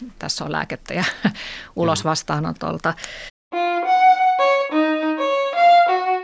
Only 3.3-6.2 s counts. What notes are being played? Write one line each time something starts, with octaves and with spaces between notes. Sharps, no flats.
F4
F#5
C#5
D#4
C#5
F5
F#4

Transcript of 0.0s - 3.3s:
tässä on lääkettä ja ulos vastaanotolta.